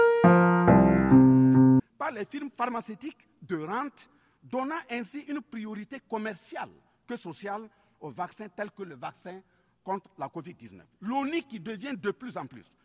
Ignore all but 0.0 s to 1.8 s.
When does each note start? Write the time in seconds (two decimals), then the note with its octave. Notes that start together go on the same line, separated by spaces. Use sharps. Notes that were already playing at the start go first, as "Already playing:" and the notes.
Already playing: A#4
0.24 F3
0.68 C2
1.11 C3
1.55 C3